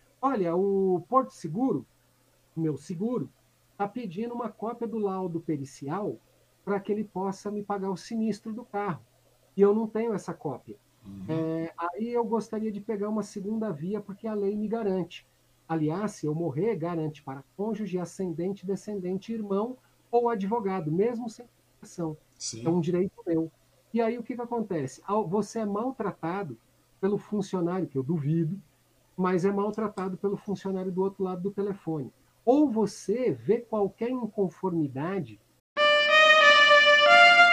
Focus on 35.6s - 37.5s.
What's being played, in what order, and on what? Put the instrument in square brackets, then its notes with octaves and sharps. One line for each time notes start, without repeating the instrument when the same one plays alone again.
[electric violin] D5
D#5
D5
F5